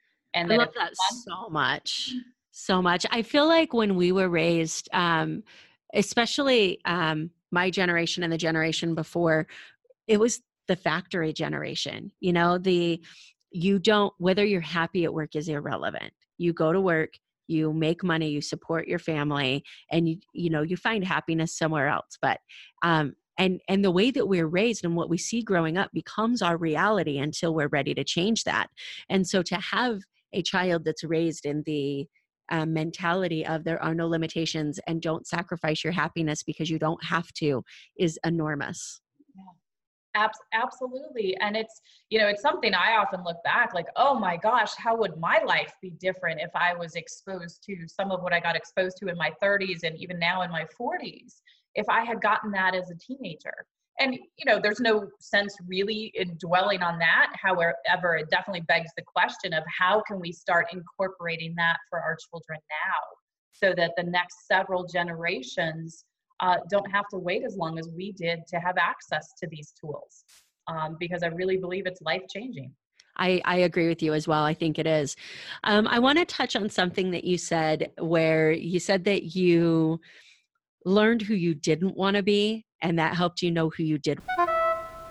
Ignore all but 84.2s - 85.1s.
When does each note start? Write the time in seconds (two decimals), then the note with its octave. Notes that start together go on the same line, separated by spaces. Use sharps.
84.29 F#5
84.38 F4
84.47 E5